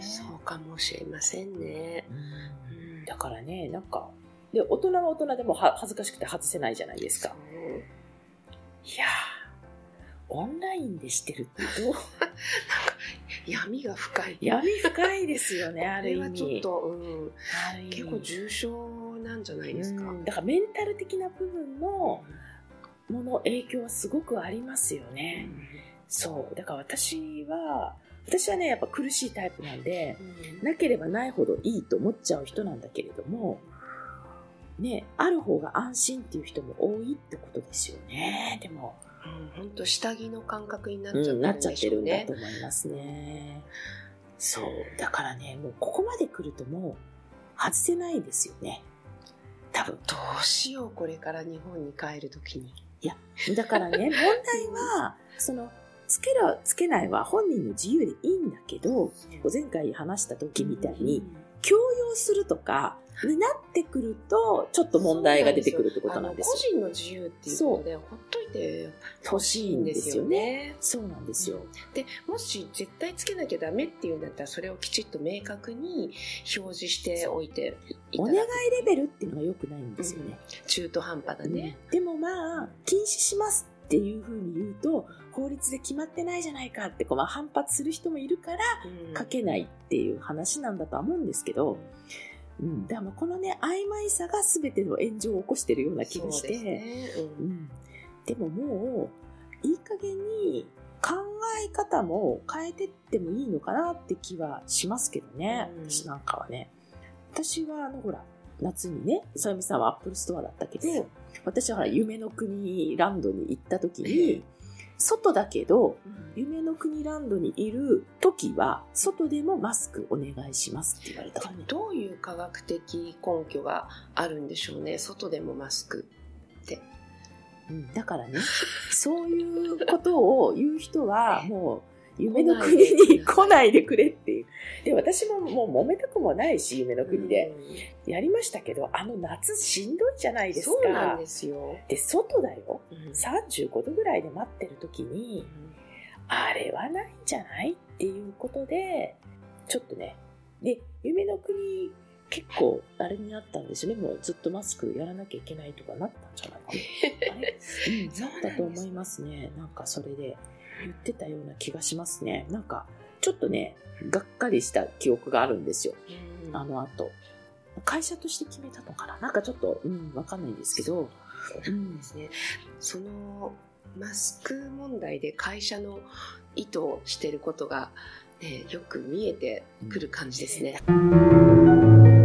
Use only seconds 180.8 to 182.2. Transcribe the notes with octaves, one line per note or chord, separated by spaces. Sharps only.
F3
E2
C3
A#2
F#5
A2
A#4